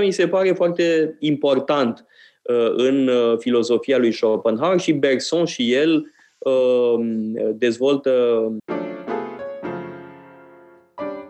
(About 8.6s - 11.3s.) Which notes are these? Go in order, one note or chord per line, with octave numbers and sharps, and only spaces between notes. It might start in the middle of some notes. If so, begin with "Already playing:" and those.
F3 F#3 A3 C#4 D4
C3 A3 B3 F4 G#4 A4
C#5
F#2 C#3 F3 A3
G3 C#4 D4 D5 B5